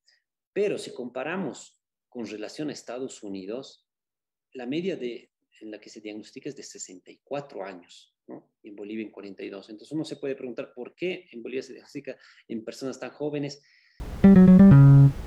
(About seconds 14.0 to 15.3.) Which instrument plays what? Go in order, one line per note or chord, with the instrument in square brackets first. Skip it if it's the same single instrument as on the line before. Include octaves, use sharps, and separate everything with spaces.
[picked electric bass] G3
F#3
F#3
G3
C#3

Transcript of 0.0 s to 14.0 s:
Pero si comparamos con relación a Estados Unidos, la media de, en la que se diagnostica es de 64 años y en Bolivia en 42. Entonces uno se puede preguntar por qué en Bolivia se diagnostica en personas tan jóvenes.